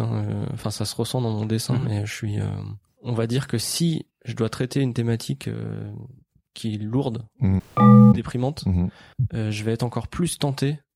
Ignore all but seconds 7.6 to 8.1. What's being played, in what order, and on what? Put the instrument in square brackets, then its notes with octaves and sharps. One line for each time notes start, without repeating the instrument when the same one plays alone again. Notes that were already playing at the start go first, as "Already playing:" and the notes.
[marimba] B2 G#3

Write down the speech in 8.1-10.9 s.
déprimante, Mhm. euh, je vais être encore plus tenté